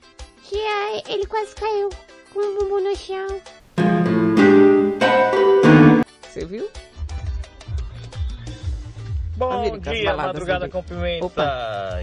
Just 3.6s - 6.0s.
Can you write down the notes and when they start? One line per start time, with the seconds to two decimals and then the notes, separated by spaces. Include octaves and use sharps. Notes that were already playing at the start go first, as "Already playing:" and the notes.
3.78 F3 G#3
4.06 A2
4.37 G#3 D4 G4
5.01 C5 D#5 F#5 A5 B5
5.33 G4 B4
5.63 D3 D#3 A#3 B3 D#4